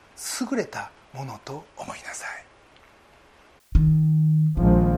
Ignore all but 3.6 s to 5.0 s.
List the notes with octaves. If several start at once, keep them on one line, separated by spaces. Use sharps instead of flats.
D#3
A#1 D#3 F3 G#3